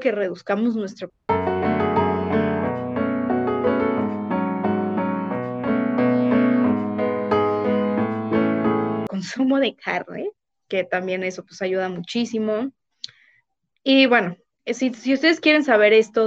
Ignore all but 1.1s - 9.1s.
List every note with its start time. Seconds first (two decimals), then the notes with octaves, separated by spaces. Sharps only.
1.29 F#2 A4
1.47 F#4
1.63 D3 A3 F#4
1.80 G#4
1.96 F#2 G#4
2.30 D3 A3
2.63 B2
2.96 A3 C#4
3.30 B2 F#4
3.47 G#4
3.64 A3 C#4 B4
3.80 A4
3.97 G#2
4.31 F#3 C#4
4.63 G#2 F#4
4.97 F#3 C#4
5.31 B2
5.64 A3 C#4
5.98 B2
6.31 A3 C#4
6.64 G#2
6.98 G#3 B3
7.31 G#2 G#4
7.64 G#3 B3
7.98 A2
8.31 E3 A3 C#4
8.64 A2 G#4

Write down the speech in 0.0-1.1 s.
que reduzcamos nuestro